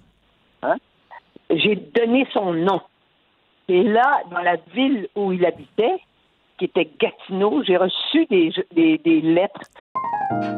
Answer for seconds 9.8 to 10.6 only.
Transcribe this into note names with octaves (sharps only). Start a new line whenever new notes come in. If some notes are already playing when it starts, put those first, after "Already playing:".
C6
A#5
G#5
G5
A#2 G#3 D#4 F5